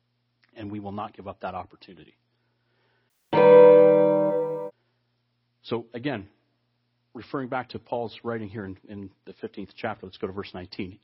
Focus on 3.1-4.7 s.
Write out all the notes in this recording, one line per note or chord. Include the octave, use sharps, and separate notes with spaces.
D#3 G3 B4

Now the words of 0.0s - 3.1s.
And we will not give up that opportunity.